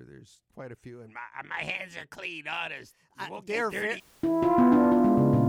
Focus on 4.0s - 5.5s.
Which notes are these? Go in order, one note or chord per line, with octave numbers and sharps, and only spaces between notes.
E4
F4
B3
D4
F4
G#3
C#3
A#2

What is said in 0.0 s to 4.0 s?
There's quite a few. And My, my hands are clean, honest. You Uh, won't they're get dirty.